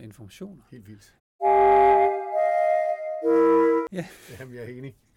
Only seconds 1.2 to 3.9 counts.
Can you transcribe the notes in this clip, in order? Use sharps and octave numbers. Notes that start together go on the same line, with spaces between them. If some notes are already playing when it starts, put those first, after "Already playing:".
G4 D#5 F5 G#5
D#5 F5
E4 A#4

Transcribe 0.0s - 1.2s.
informationer? Helt vildt.